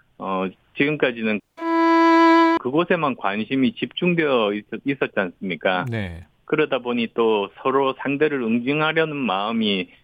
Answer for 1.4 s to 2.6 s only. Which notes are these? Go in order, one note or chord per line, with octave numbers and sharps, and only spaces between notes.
E4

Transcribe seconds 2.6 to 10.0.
그곳에만 관심이 집중되어 있, 었지 않습니까? 네. 그러다 보니 또 서로 상대를 응징하려는 마음이